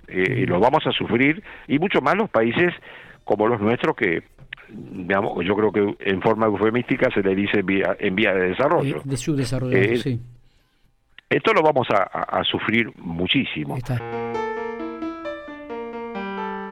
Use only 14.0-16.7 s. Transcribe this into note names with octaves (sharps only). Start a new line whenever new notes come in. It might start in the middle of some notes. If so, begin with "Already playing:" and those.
Already playing: A#2
A#3
A4
A#3
E4
E4
D5
D4
A#3
A#3
G3
A4